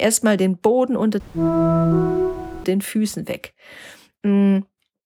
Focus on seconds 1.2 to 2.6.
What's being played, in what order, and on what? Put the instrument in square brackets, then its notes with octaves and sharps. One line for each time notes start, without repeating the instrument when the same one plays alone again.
[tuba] E3 [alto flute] E4
[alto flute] F#4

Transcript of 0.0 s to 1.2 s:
erstmal den Boden unter